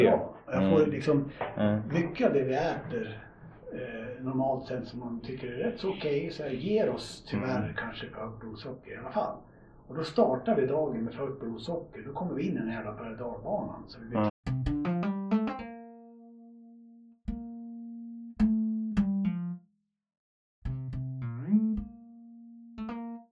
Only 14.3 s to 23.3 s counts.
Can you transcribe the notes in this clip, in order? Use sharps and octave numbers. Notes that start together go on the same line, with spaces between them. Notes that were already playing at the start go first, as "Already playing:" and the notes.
C3
D3
F3
G3
A3
C4
A#3
A#3
A3
G3
F3
C3
C3
A#2
A3
A#3
A3
A#3